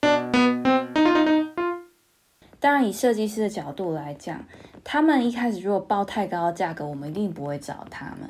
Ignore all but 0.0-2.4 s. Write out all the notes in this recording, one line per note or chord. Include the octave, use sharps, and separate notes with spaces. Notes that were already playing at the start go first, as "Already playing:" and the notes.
B2 D4
B3
C4
D#4
F4
D#4
D#4
F4